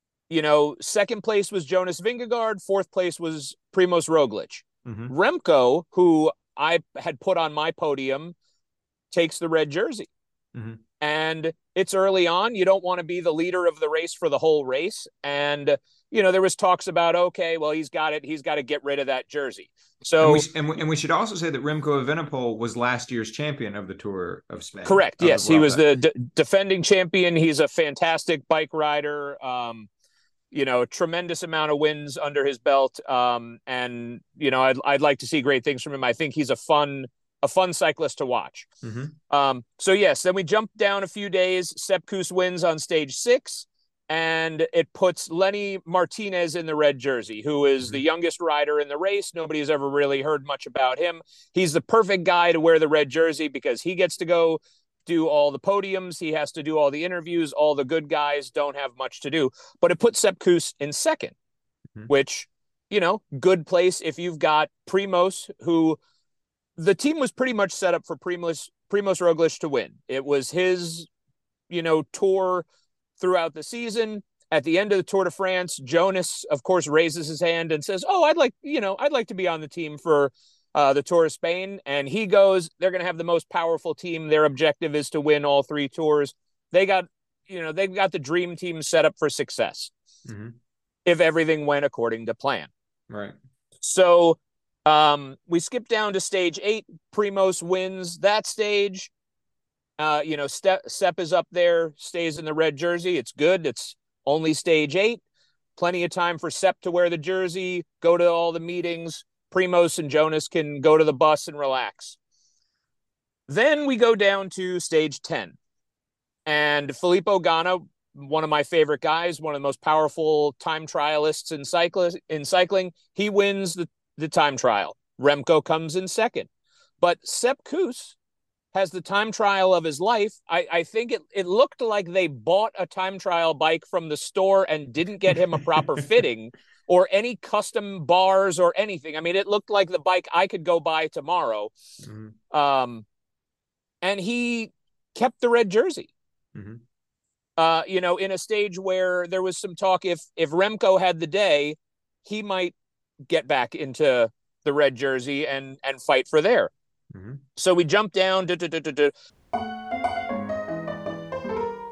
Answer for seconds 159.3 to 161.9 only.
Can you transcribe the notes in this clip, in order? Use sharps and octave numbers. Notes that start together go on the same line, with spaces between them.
A3 F#5
C4 F5
F#5
F5
G#2 C#5
D#5
E3 D#5
D5
E3 D5
C5
G3
A4
A#4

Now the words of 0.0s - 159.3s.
you know, second place was Jonas Vingegaard. Fourth place was Primoz Roglic. Mm-hmm. Remco, who I had put on my podium takes the red jersey. Mm-hmm. And it's early on. You don't want to be the leader of the race for the whole race. And, you know, there was talks about, okay, well, he's got it. He's got to get rid of that jersey. So, and we, and we, and we should also say that Remco Evenepoel was last year's champion of the Tour of Spain. Correct. Of yes. He was the d- defending champion. He's a fantastic bike rider. Um, you know, tremendous amount of wins under his belt. Um, and, you know, I'd, I'd like to see great things from him. I think he's a fun, a fun cyclist to watch. Mm-hmm. Um, so yes, then we jump down a few days. Sepp Kuss wins on stage six, and it puts Lenny Martinez in the red jersey, who is mm-hmm. the youngest rider in the race. Nobody has ever really heard much about him. He's the perfect guy to wear the red jersey because he gets to go do all the podiums. He has to do all the interviews. All the good guys don't have much to do. But it puts Sepp Kuss in 2nd mm-hmm. which, you know, good place if you've got Primoz, who– the team was pretty much set up for Primoz Primoz Roglic to win. It was his, you know, tour throughout the season. At the end of the Tour de France, Jonas, of course, raises his hand and says, "Oh, I'd like, you know, I'd like to be on the team for uh, the Tour of Spain." And he goes, "They're going to have the most powerful team. Their objective is to win all three tours. They got, you know, they've got the dream team set up for success." Mm-hmm. if everything went according to plan. Right. So um, we skip down to stage eight. Primoz wins that stage. Uh, you know, Ste- Sepp is up there, stays in the red jersey. It's good. It's only stage eight. Plenty of time for Sepp to wear the jersey, go to all the meetings. Primoz and Jonas can go to the bus and relax. Then we go down to stage 10. And Filippo Ganna, one of my favorite guys, one of the most powerful time trialists in cycling, in cycling, he wins the, the time trial. Remco comes in second. But Sepp Kuss has the time trial of his life. I, I think it, it looked like they bought a time trial bike from the store and didn't get him a proper fitting or any custom bars or anything. I mean, it looked like the bike I could go buy tomorrow. Mm-hmm. Um, and he kept the red jersey. Mm-hmm. Uh, you know, in a stage where there was some talk if if Remco had the day, he might get back into the red jersey and and fight for there. Mm-hmm. So we jump down to, to, to, to,